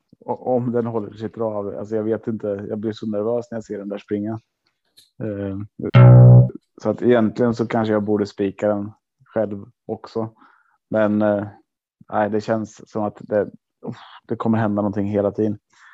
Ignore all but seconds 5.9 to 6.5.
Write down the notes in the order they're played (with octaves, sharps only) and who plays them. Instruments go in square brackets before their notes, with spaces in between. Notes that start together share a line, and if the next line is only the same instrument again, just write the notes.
[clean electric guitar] B1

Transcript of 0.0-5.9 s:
och Om den håller sitt bra. Alltså jag vet inte, jag blir så nervös när jag ser den där springa. Eh,